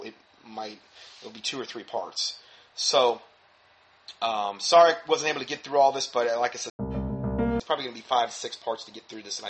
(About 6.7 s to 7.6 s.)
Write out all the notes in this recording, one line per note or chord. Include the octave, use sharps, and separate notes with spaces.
C2
C2
C2
C2
A#3